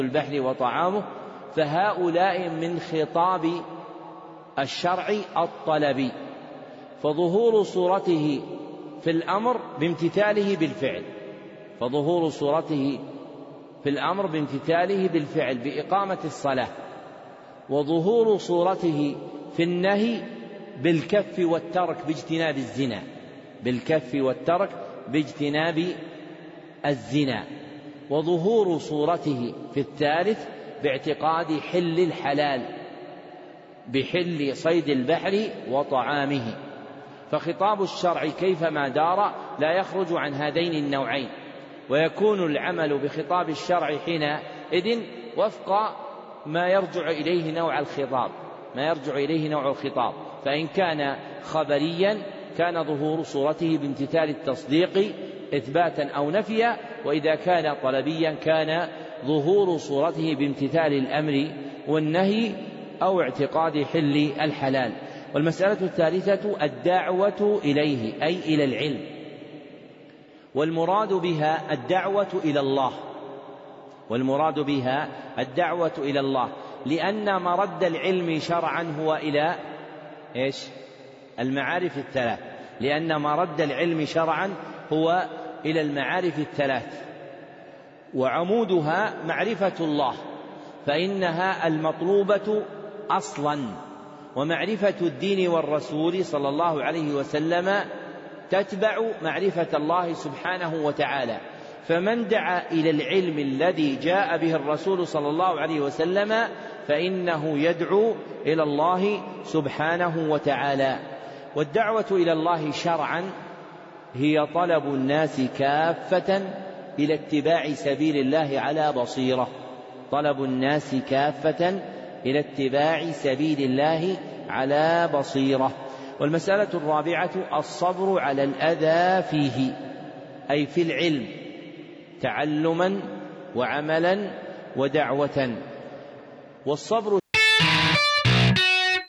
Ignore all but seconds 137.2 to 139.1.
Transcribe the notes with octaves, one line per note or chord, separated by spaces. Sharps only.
A4
D#3 E3
D5
B1
F#4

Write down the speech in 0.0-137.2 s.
البحر وطعامه فهؤلاء من خطاب الشرع الطلبي. فظهور صورته في الأمر بامتثاله بالفعل فظهور صورته في الأمر بامتثاله بالفعل بإقامة الصلاة وظهور صورته في النهي بالكف والترك باجتناب الزنا بالكف والترك باجتناب الزنا وظهور صورته في الثالث باعتقاد حل الحلال بحل صيد البحر وطعامه. فخطاب الشرع كيفما دار لا يخرج عن هذين النوعين. ويكون العمل بخطاب الشرع حينئذ وفق ما يرجع إليه نوع الخطاب. ما يرجع إليه نوع الخطاب. فإن كان خبريا كان ظهور صورته بامتثال التصديق إثباتا أو نفيا وإذا كان طلبيا كان ظهور صورته بامتثال الأمر والنهي أو اعتقاد حل الحلال. والمسألة الثالثة الدعوة إليه أي إلى العلم. والمراد بها الدعوة إلى الله. والمراد بها الدعوة إلى الله. لأن مرد العلم شرعا هو إلى إيش؟ المعارف الثلاث. لأن مرد العلم شرعا هو إلى المعارف الثلاث. وعمودها معرفة الله فإنها المطلوبة أصلا. ومعرفة الدين والرسول صلى الله عليه وسلم تتبع معرفة الله سبحانه وتعالى. فمن دعا إلى العلم الذي جاء به الرسول صلى الله عليه وسلم فإنه يدعو إلى الله سبحانه وتعالى. والدعوة إلى الله شرعا هي طلب الناس كافة إلى اتباع سبيل الله على بصيرة. طلب الناس كافة إلى اتباع سبيل الله على بصيرة. والمسألة الرابعة الصبر على الأذى فيه أي في العلم تعلما وعملا ودعوة. والصبر